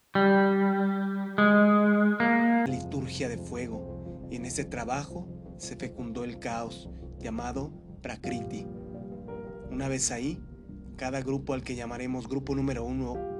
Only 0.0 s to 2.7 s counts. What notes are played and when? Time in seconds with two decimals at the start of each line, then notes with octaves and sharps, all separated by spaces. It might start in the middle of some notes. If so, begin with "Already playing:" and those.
0.15 G3
1.38 G#3
2.20 A#3